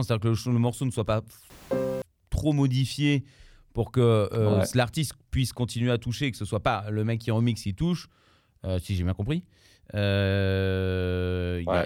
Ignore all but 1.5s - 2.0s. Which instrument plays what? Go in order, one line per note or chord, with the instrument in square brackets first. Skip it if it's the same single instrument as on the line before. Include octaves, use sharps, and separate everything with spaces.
[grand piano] C3 G3 C4 C5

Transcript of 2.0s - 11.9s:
trop modifié pour que euh, Ouais. l'artiste puisse continuer à toucher, que ce soit pas le mec qui remixe qui touche, euh, si j'ai bien compris. Euh, Il y a- Ouais.